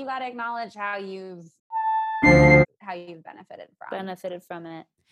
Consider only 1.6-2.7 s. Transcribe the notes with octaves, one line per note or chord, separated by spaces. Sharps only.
A5
D2 F3 D4 C7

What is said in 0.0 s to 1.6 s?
got to acknowledge how you've